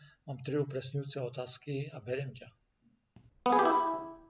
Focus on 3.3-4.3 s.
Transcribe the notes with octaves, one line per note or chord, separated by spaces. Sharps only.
B3
G#4
G4
E4